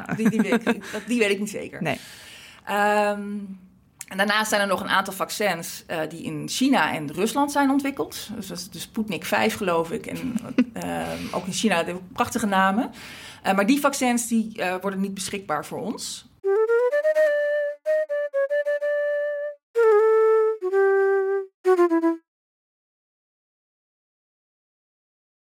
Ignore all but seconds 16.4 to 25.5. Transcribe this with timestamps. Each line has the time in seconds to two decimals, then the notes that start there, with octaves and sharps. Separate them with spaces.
16.44 G4
16.56 A4
16.68 A#4
16.79 B4
16.91 D5
17.03 D#5
17.15 D#5
17.27 D5
17.86 D#5
18.09 D5
18.34 C#5
18.50 D5
18.65 D5
18.81 D5
19.76 A#4
19.83 A4
19.92 G#4
20.00 A4
20.62 F#4
20.71 G4
21.65 F#4
21.77 F4
21.90 E4
22.02 E4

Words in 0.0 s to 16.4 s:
Ja, die, die, weet ik, dat- die weet ik niet zeker. Nee. Ehm, en daarnaast zijn er nog een aantal vaccins eh, die in China en Rusland zijn ontwikkeld. Dus dat is de Sputnik 5 geloof ik. En ehm, ook in China, hebben prachtige namen. Eh, maar die vaccins die, eh, worden niet beschikbaar voor ons.